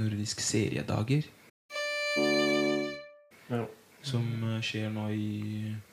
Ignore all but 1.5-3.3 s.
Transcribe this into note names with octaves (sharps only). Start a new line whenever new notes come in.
D5
D2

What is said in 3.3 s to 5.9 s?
Ja. Som eh, skjer nå i